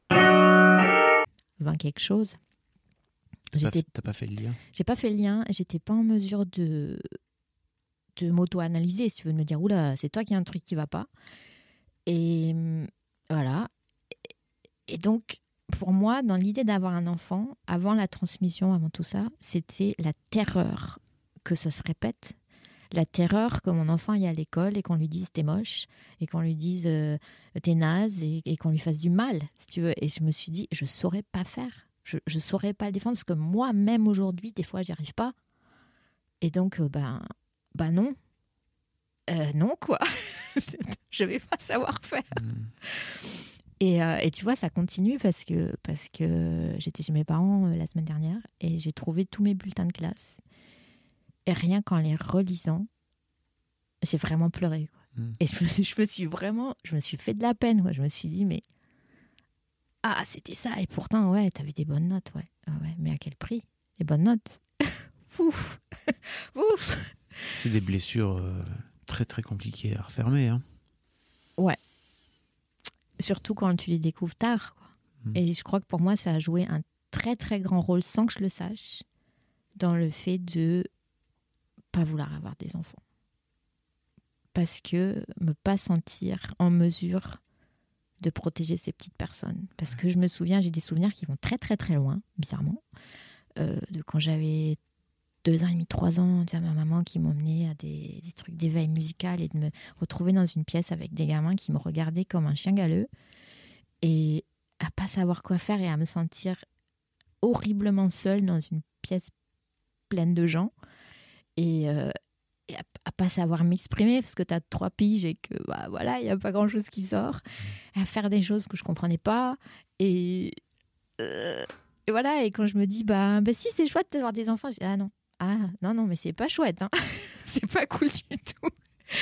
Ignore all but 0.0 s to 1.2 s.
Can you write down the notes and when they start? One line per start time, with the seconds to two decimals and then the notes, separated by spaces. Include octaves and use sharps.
0.11 F#3 D4 F#4 C#5 D#5
0.78 D#4 G4 A4 A#4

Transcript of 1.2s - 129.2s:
20 quelque chose. T'as pas, fait- pas fait le lien? J'ai pas fait le lien, j'étais pas en mesure de de m'auto-analyser, si tu veux, me dire oula, c'est toi qui as un truc qui va pas. Et voilà. Et- donc, pour moi, dans l'idée d'avoir un enfant, avant la transmission, avant tout ça, c'était la terreur que ça se répète. La terreur que mon enfant aille à l'école et qu'on lui dise t'es moche et qu'on lui dise euh, t'es naze et, qu'on lui fasse du mal, si tu veux. Et je me suis dit, je saurais pas faire. Je, je saurais pas le défendre parce que moi, même aujourd'hui, des fois, j'y arrive pas. Et donc, euh, ben, ben non. Euh, non, quoi. je vais pas savoir faire. Et, euh, et tu vois, ça continue parce que, parce que j'étais chez mes parents euh, la semaine dernière et j'ai trouvé tous mes bulletins de classe. Et rien qu'en les relisant, j'ai vraiment pleuré. Quoi. Mm. Et je me, suis- je me suis vraiment, je me suis fait de la peine. Quoi. Je me suis dit, mais ah, c'était ça. Et pourtant, ouais, t'avais des bonnes notes, ouais. Ah ouais. Mais à quel prix? Les bonnes notes. Ouf, ouf. C'est des blessures euh, très très compliquées à refermer. Hein. Surtout quand tu les découvres tard. Quoi. Mm. Et je crois que pour moi, ça a joué un très très grand rôle sans que je le sache dans le fait de pas vouloir avoir des enfants. Parce que me pas sentir en mesure de protéger ces petites personnes. Parce que je me souviens, j'ai des souvenirs qui vont très très très loin, bizarrement, euh, de quand j'avais deux ans et demi, trois ans, sais, ma maman qui m'emmenait à des, des trucs d'éveil musical et de me retrouver dans une pièce avec des gamins qui me regardaient comme un chien galeux et à pas savoir quoi faire et à me sentir horriblement seule dans une pièce pleine de gens et, euh, à, à pas savoir m'exprimer parce que tu as trois piges et que bah voilà, il n'y a pas grand chose qui sort, à faire des choses que je comprenais pas et, euh, et voilà, et quand je me dis bah, bah si c'est chouette d'avoir des enfants, je dis ah non, ah non, non, mais c'est pas chouette, hein. c'est pas cool du tout.